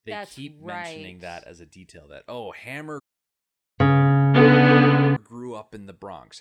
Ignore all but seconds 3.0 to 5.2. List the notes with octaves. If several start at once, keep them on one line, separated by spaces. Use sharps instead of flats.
C#3
D3 B3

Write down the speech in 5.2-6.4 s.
grew up in the Bronx.